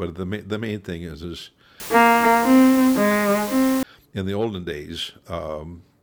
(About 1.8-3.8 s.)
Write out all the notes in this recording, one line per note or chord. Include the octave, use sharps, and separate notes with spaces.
A#3
C4
G#3
C4